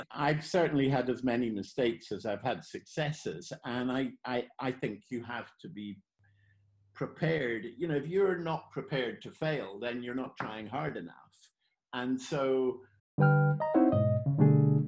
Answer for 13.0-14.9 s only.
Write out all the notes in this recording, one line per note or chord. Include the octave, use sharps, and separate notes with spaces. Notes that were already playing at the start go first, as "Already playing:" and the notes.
D3 G3 B4 G5 F6
D#5 A#5
C4 D#4 E4 C5 C#5 F#5
G#2 B2 D#5
C#3
B2 D3 G3 A3 D4 G#4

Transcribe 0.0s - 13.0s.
Uh, I've certainly had as many mistakes as I've had successes, and I, I, I think you have to be prepared. You know, if you're not prepared to fail, then you're not trying hard enough. And so,